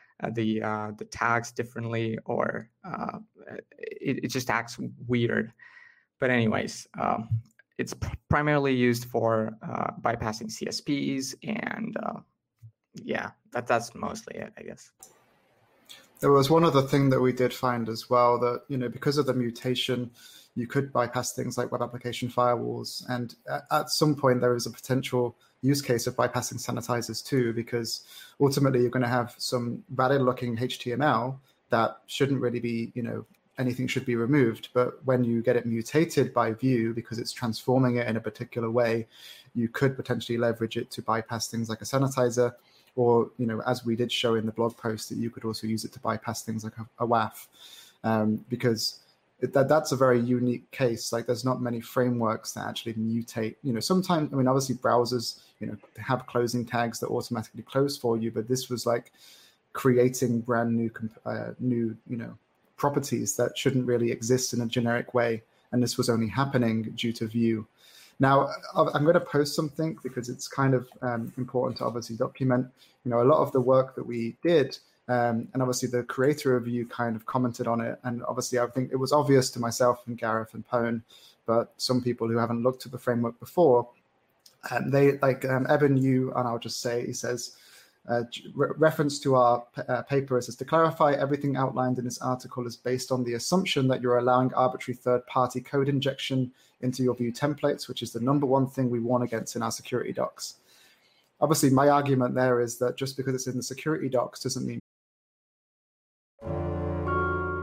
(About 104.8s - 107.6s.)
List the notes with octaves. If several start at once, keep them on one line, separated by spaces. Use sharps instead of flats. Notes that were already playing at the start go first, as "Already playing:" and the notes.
F2 D3 C#5
F#4 C#6 F6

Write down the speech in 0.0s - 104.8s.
uh, the uh, the tags differently, or uh, it, it just acts weird. But anyways, um, it's pr- primarily used for bypassing CSPs, and yeah, that that's mostly it, I guess. There was one other thing that we did find as well that you know because of the mutation, you could bypass things like web application firewalls, and at some point there is a potential use case of bypassing sanitizers too, because ultimately you're going to have some valid looking HTML that shouldn't really be you know anything should be removed. But when you get it mutated by Vue because it's transforming it in a particular way, you could potentially leverage it to bypass things like a sanitizer, or you know, as we did show in the blog post, that you could also use it to bypass things like a, a WAF, um, because it, that that's a very unique case. Like, there's not many frameworks that actually mutate. You know, sometimes I mean, obviously browsers, you know, have closing tags that automatically close for you, but this was like creating brand new, uh, new, you know properties that shouldn't really exist in a generic way. And this was only happening due to Vue. Now, I'm going to post something because it's kind of um, important to obviously document. You know, a lot of the work that we did, um, and obviously the creator of Vue kind of commented on it. And obviously, I think it was obvious to myself and Gareth and Pwn, but some people who haven't looked at the framework before, um, they like um, Evan You, and I'll just say he says uh, re- reference to our uh, paper is to clarify everything outlined in this article is based on the assumption that you're allowing arbitrary third party code injection into your Vue templates, which is the number one thing we warn against in our security docs. Obviously, my argument there is that just because it's in the security docs doesn't mean